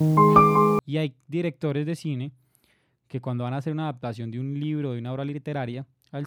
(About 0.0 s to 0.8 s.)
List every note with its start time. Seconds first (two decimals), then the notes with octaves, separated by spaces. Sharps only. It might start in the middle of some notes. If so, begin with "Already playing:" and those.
Already playing: D#3
0.17 G#3 C6
0.36 D6
0.54 G#3 C6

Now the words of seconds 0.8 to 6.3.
Y hay directores de cine que cuando van a hacer una adaptación de un libro, de una obra literaria al